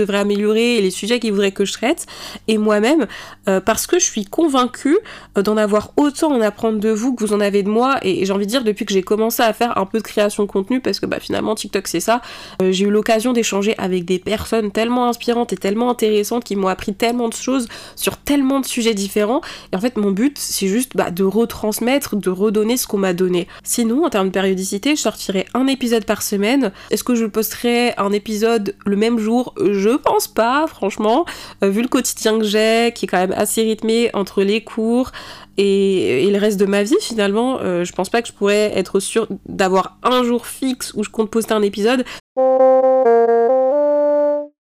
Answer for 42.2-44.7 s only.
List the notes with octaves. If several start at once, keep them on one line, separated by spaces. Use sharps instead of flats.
C4
C4
C4
A#3
A#3
C4
D4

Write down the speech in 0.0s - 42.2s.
devrais améliorer et les sujets qu'ils voudraient que je traite, et moi-même, euh, parce que je suis convaincue d'en avoir autant en apprendre de vous que vous en avez de moi, et, j'ai envie de dire depuis que j'ai commencé à faire un peu de création de contenu, parce que bah, finalement TikTok c'est ça, euh, j'ai eu l'occasion d'échanger avec des personnes tellement inspirantes et tellement intéressantes qui m'ont appris tellement de choses sur tellement de sujets différents, et en fait mon but c'est juste bah, de retransmettre, de redonner ce qu'on m'a donné. Sinon, en termes de périodicité, je sortirai un épisode par semaine. Est-ce que je posterai un épisode le même jour? Je pense pas, franchement, euh, vu le quotidien que j'ai, qui est quand même assez rythmé entre les cours, et, le reste de ma vie finalement, euh, je pense pas que je pourrais être sûre d'avoir un jour fixe où je compte poster un épisode,